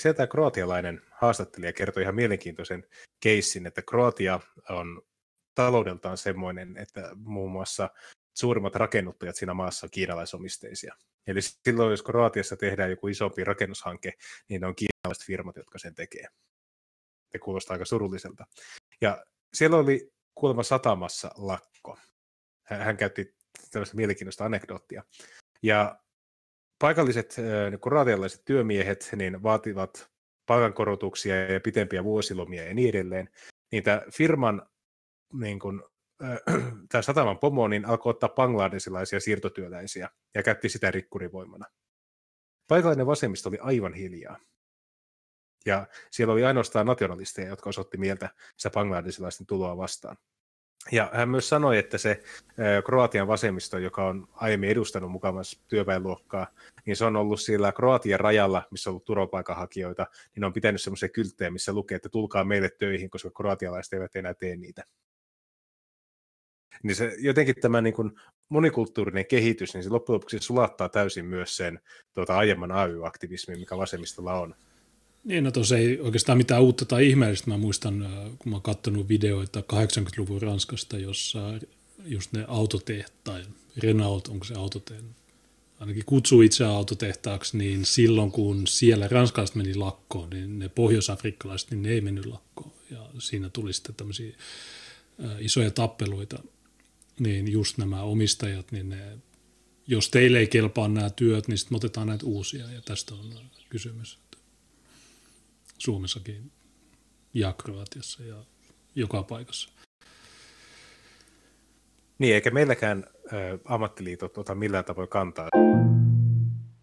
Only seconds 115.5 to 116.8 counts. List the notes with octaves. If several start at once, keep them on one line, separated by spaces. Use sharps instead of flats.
A3 D#4 F4 C5 G5
A#2 E3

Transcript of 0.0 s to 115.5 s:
sieltä kroatialainen haastattelija kertoi ihan mielenkiintoisen keissin, että Kroatia on taloudeltaan semmoinen, että muun muassa suurimmat rakennuttajat siinä maassa on kiinalaisomisteisia. Eli silloin, jos Kroatiassa tehdään joku isompi rakennushanke, niin ne on kiinalaiset firmat, jotka sen tekee. Se kuulostaa aika surulliselta. Ja siellä oli kuulemma satamassa lakko. Hän, käytti tällaista mielenkiintoista anekdoottia. Ja paikalliset niin kroatialaiset työmiehet niin vaativat palkankorotuksia ja pitempiä vuosilomia ja niin edelleen. Niin tämä firman niin kuin, tämä sataman pomo niin alkoi ottaa bangladesilaisia siirtotyöläisiä ja käytti sitä rikkurivoimana. Paikallinen vasemmisto oli aivan hiljaa. Ja siellä oli ainoastaan nationalisteja, jotka osoitti mieltä sitä bangladesilaisten tuloa vastaan. Ja hän myös sanoi, että se Kroatian vasemmisto, joka on aiemmin edustanut mukavassa työväenluokkaa, niin se on ollut siellä Kroatian rajalla, missä on ollut turvapaikanhakijoita, niin on pitänyt semmoisia kylttejä, missä lukee, että tulkaa meille töihin, koska kroatialaiset eivät enää tee niitä. Niin se jotenkin tämä niin kuin monikulttuurinen kehitys, niin se loppujen lopuksi sulattaa täysin myös sen tuota, aiemman AY-aktivismin, mikä vasemmistolla on. Niin, no tuossa ei oikeastaan mitään uutta tai ihmeellistä. Mä muistan, äh, kun mä oon katsonut videoita 80-luvun Ranskasta, jossa just ne autotehtaat, Renault, onko se autotehtaat, ainakin kutsuu itse autotehtaaksi, niin silloin kun siellä ranskalaiset meni lakkoon, niin ne pohjoisafrikkalaiset, niin ne ei mennyt lakkoon. Ja siinä tuli sitten tämmöisiä äh, isoja tappeluita niin just nämä omistajat, niin ne, jos teille ei kelpaa nämä työt, niin sitten otetaan näitä uusia ja tästä on kysymys. Suomessakin ja Kroatiassa ja joka paikassa. Niin, eikä meilläkään ä, ammattiliitot ota millään tavoin kantaa